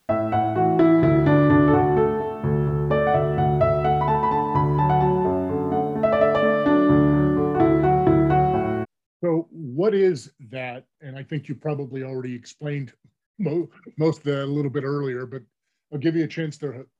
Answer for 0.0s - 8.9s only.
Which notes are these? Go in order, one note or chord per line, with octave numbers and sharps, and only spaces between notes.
A2 E5
A2 F#5
E3 F#4
E3 E4
D2 E4
D2 D4
D2 D4
A4
D2 F#4
A3 A4
A3
D2
D2
A3 D5
F#5
D2 E5
D2 F#5
D2 E5
A3 F#5
B5
A3 A5
B5
D3 A5
D2 B5
F#3 A5
F#5
F#3 A5
F#2
D3
A3 F#5
A3
E5
D5
D3 E5
D5
A3
F#3 D4
D2
F#3
D3
F#4
D2 E4
F#3 F#4
D2 E4
F#3 F#4
A2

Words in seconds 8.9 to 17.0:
So, what is that? And I think you probably already explained mo- most of that a little bit earlier, but I'll give you a chance to,